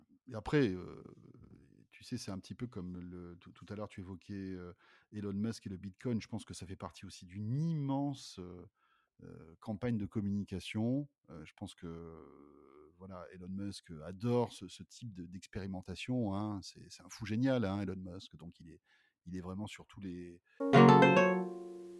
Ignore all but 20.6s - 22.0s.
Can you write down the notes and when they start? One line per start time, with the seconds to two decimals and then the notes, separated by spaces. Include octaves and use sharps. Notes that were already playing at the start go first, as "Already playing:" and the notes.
Already playing: C#4 A#4
20.73 C#3 F#3 A#3 F4
20.89 A4
21.02 C5
21.16 C#5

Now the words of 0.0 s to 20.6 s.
et après, tu sais, c'est un petit peu comme le... tout, à l'heure, tu évoquais Elon Musk et le Bitcoin. Je pense que ça fait partie aussi d'une immense campagne de communication. Je pense que voilà, Elon Musk adore ce, type de- d'expérimentation. hein. C'est c'est un fou génial, hein, Elon Musk. Donc, il est, il est vraiment sur, tous les,